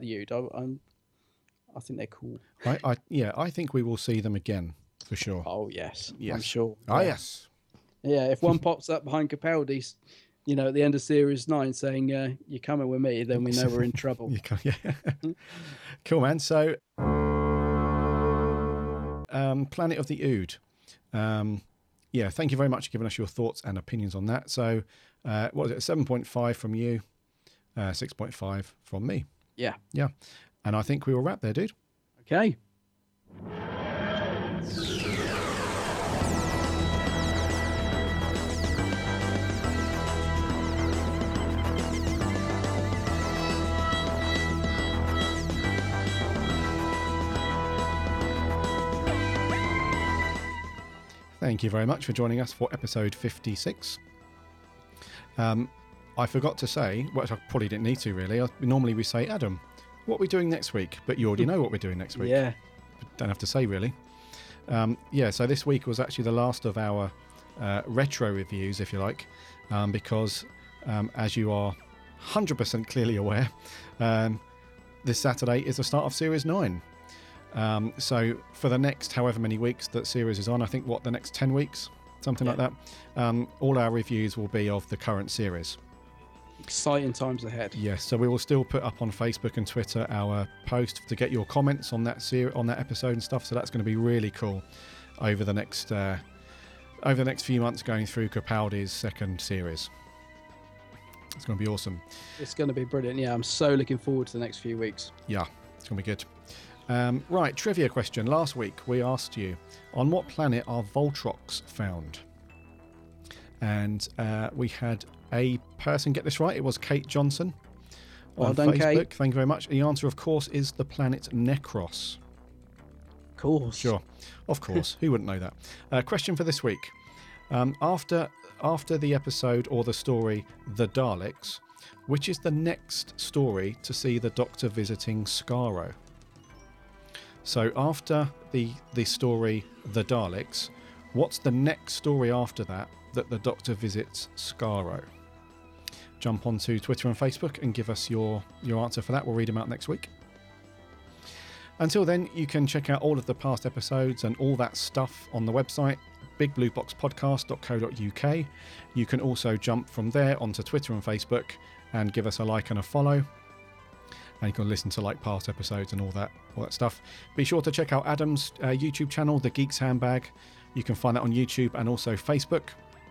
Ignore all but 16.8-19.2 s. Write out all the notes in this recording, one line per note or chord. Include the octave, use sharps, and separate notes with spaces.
D2 A3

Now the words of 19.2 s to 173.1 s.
um, Planet of the Ood. Um, yeah, thank you very much for giving us your thoughts and opinions on that. So, uh, what was it? Seven point five from you, uh, six point five from me. Yeah. Yeah, and I think we will wrap there, dude. Okay. Thank you very much for joining us for episode 56. Um, I forgot to say, which I probably didn't need to really. I, normally we say, Adam, what are we doing next week? But you already know what we're doing next week. Yeah. Don't have to say really. Um, yeah, so this week was actually the last of our uh, retro reviews, if you like, um, because um, as you are 100% clearly aware, um, this Saturday is the start of Series 9. Um, so for the next however many weeks that series is on, I think what the next 10 weeks, something like that, um, all our reviews will be of the current series. Exciting times ahead. Yes, so we will still put up on Facebook and Twitter our post to get your comments on that ser- on that episode and stuff. So that's going to be really cool over the next uh, over the next few months going through Capaldi's second series. It's going to be awesome. It's going to be brilliant. Yeah, I'm so looking forward to the next few weeks. Yeah, it's going to be good. Um, right, trivia question. Last week we asked you on what planet are Voltrox found? And uh, we had a person get this right. It was Kate Johnson Well on done, Facebook. Kate. Thank you very much. The answer, of course, is the planet Necros. Of course. Sure, of course. Who wouldn't know that? Uh, question for this week: um, After after the episode or the story, the Daleks, which is the next story to see the Doctor visiting Skaro? So after the the story, the Daleks, what's the next story after that that the Doctor visits Skaro? Jump onto Twitter and Facebook and give us your your answer for that. We'll read them out next week. Until then, you can check out all of the past episodes and all that stuff on the website, bigblueboxpodcast.co.uk. You can also jump from there onto Twitter and Facebook and give us a like and a follow. And you can listen to like past episodes and all that, all that stuff. Be sure to check out Adam's uh, YouTube channel, The Geeks Handbag. You can find that on YouTube and also Facebook.